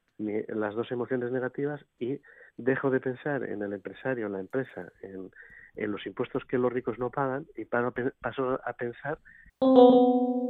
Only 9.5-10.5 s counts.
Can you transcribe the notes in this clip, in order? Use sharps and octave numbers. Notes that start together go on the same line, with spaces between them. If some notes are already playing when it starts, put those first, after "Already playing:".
C4
B3
B3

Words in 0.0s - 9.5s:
las dos emociones negativas y dejo de pensar en el empresario, en la empresa, en, los impuestos que los ricos no pagan y paso a pensar,